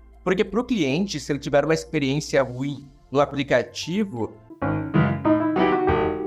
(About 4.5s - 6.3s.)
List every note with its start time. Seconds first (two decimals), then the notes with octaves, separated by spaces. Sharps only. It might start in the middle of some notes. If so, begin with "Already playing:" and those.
Already playing: E4
4.62 G#1 C#4
4.94 F#2 C#3 E3 G#3
5.25 A2 D#4
5.40 E4
5.56 F#3 B3 E4 F#4 G4
5.73 F#4
5.87 E1 G4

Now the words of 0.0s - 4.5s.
Porque para o cliente, se ele tiver uma experiência ruim no aplicativo,